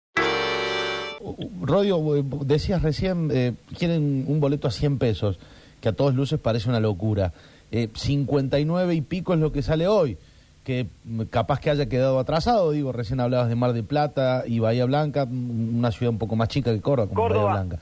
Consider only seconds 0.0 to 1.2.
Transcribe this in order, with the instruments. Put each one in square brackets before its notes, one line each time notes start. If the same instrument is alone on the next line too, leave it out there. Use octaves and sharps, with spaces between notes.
[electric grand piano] C#2 F#4 A#4 [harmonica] F#3 G4 [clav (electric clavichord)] E4 [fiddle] A4 D5